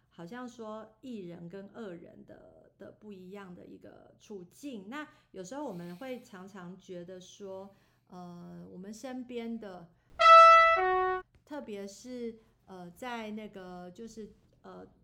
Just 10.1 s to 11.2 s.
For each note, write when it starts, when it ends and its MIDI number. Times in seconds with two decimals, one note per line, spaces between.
10.21 10.76 76
10.77 11.16 66